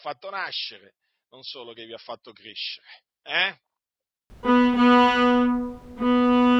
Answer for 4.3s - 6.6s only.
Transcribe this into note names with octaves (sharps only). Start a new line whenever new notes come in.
B3
B3
B3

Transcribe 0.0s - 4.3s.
fatto nascere, non solo che vi ha fatto crescere. Eh?